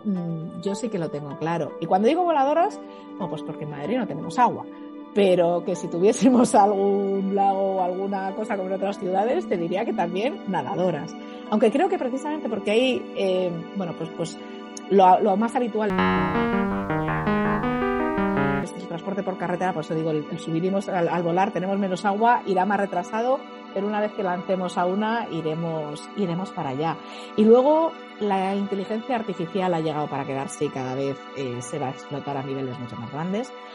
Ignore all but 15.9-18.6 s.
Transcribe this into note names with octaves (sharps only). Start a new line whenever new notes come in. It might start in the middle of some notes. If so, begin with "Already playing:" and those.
Already playing: F#3
F#2
D#3
A#3
G3
G2
D#3
D#2
G#3
D#2
B3
G4
D#4
G3
C#3